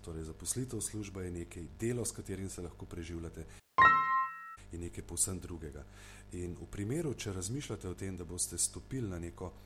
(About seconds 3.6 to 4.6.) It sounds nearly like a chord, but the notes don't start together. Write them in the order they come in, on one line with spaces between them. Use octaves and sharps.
C6 A#6 E6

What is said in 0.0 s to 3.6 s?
Torej, zaposlitev služba je nekaj, delo, s katerim se lahko preživljate,